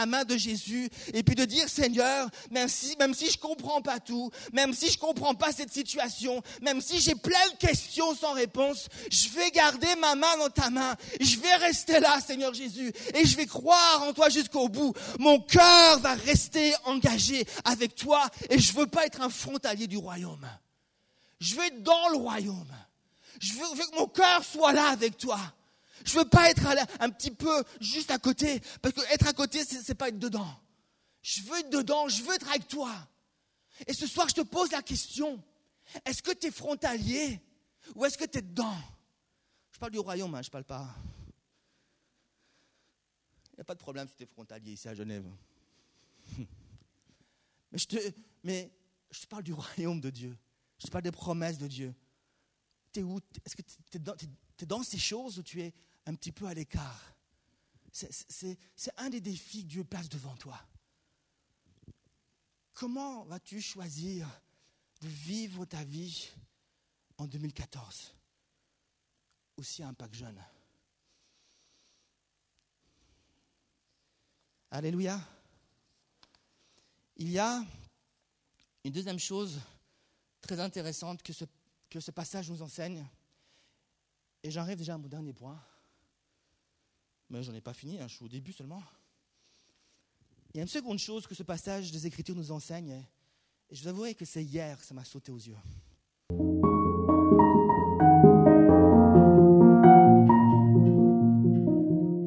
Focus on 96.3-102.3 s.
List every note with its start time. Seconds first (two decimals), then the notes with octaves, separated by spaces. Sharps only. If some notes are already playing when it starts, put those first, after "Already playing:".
Already playing: F2
96.39 D#4
96.63 G#3 C#6
96.85 F2
97.08 D#4 C#6
97.31 G#3
97.39 A#5
97.54 G#3
97.69 A#5
97.77 F2
98.00 D#3 F#5
98.23 G#3
98.46 D#4
98.69 F2
98.92 A#3
99.15 F3
99.37 F3
99.60 A#3
99.83 F3 F#5
100.06 A#2
100.29 A#2 A#5
100.52 A#2
100.75 F3
100.98 A#3
101.21 A#2
101.44 F3
101.67 D#4
101.90 F3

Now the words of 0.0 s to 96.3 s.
la main de Jésus et puis de dire Seigneur, même si, même si je comprends pas tout, même si je comprends pas cette situation, même si j'ai plein de questions sans réponse, je vais garder ma main dans ta main, je vais rester là, Seigneur Jésus, et je vais croire en toi jusqu'au bout. Mon cœur va rester engagé avec toi et je veux pas être un frontalier du royaume. Je veux être dans le royaume. Je veux, que mon cœur soit là avec toi. Je veux pas être un petit peu juste à côté, parce que être à côté, c'est pas être dedans. Je veux être dedans, je veux être avec toi. Et ce soir, je te pose la question est-ce que tu es frontalier ou est-ce que tu es dedans? Je parle du royaume, hein, je parle pas. Il n'y a pas de problème si tu es frontalier ici à Genève. Mais je, mais je te parle du royaume de Dieu. Je te parle des promesses de Dieu. Est-ce que tu es, dans ces choses où tu es un petit peu à l'écart? C'est un des défis que Dieu place devant toi. Comment vas-tu choisir de vivre ta vie en 2014 Aussi un pack jeune. Alléluia. Il y a une deuxième chose très intéressante que ce que ce passage nous enseigne. Et j'arrive déjà à mon dernier point. Mais j'en ai pas fini, hein, je suis au début seulement. Il y a une seconde chose que ce passage des Écritures nous enseigne, et je vous avouerai que c'est hier que ça m'a sauté aux yeux.